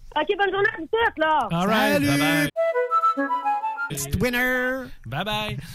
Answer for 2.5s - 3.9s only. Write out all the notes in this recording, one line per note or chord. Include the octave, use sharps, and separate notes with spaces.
E5
B4
E6
E6
C#4
B5
G#5
A5
F6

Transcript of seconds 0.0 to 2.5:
OK, bonne journée à vous tous, là. All right, Salut, bye-bye.